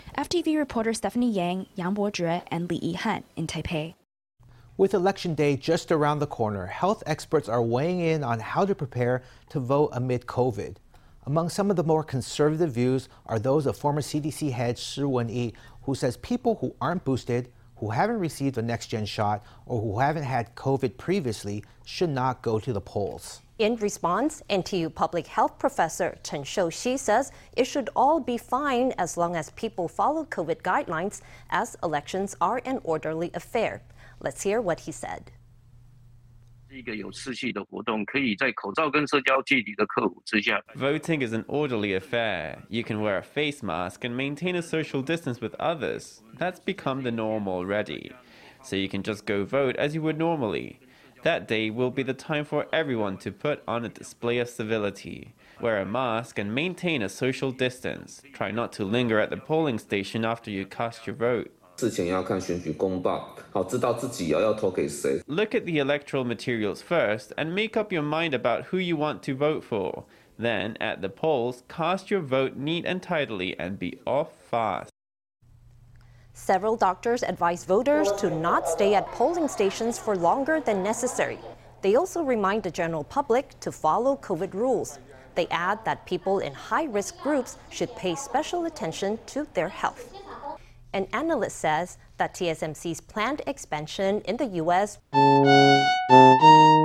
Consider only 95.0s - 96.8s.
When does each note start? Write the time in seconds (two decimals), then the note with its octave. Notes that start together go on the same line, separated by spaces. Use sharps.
95.14 C#3 A5
95.46 F#5
96.10 C3 A5
96.42 D#3 A#5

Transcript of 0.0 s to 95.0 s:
FTV reporter Stephanie Yang, Yang Bozhe, and Li Yihan in Taipei. With election day just around the corner, health experts are weighing in on how to prepare to vote amid COVID. Among some of the more conservative views are those of former CDC head Shi Wen-yi, who says people who aren't boosted who haven't received a next gen shot or who haven't had COVID previously should not go to the polls. In response, NTU public health professor Chen Shouxi says it should all be fine as long as people follow COVID guidelines, as elections are an orderly affair. Let's hear what he said. Voting is an orderly affair. You can wear a face mask and maintain a social distance with others. That's become the norm already. So you can just go vote as you would normally. That day will be the time for everyone to put on a display of civility. Wear a mask and maintain a social distance. Try not to linger at the polling station after you cast your vote. Look at the electoral materials first and make up your mind about who you want to vote for. Then, at the polls, cast your vote neat and tidily and be off fast. Several doctors advise voters to not stay at polling stations for longer than necessary. They also remind the general public to follow COVID rules. They add that people in high risk groups should pay special attention to their health. An analyst says that TSMC's planned expansion in the U.S.